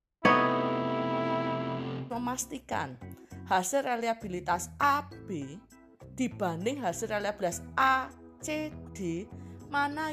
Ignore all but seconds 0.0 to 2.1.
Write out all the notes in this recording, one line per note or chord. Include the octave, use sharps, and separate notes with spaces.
C3 A3 B3 D#4 E4 C#5